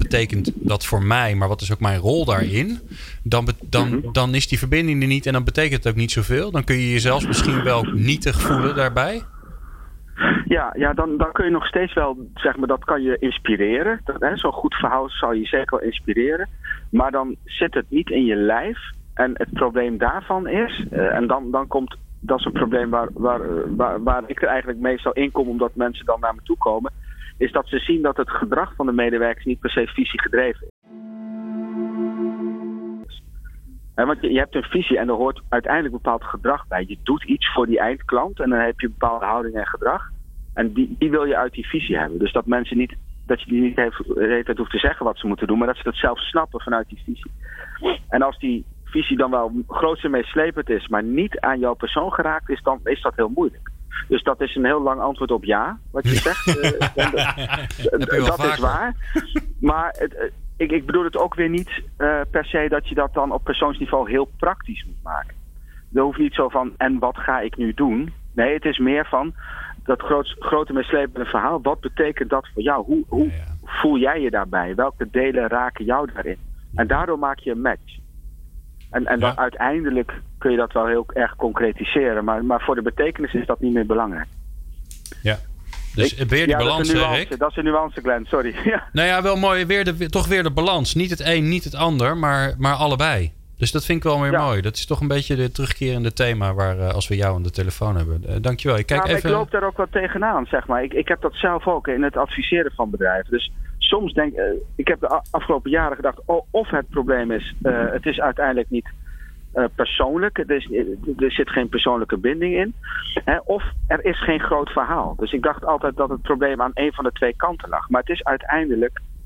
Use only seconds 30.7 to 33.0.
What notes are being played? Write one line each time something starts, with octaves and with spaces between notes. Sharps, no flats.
A3 F4